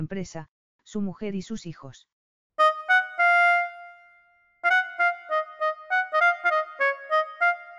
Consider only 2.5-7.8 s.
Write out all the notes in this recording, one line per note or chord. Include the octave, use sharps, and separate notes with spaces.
D#5
F#5
F5
F5
F#5
F5
D#5
D#5
F#5
D#5
F5
F5
D#5
C#5
D#5
F5